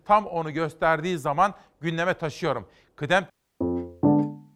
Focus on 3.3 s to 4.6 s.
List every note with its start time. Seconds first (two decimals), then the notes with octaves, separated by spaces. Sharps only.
3.60 F2
4.03 D3 G#3 B3 D4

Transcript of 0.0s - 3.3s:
tam onu gösterdiği zaman gündeme taşıyorum. Kıdem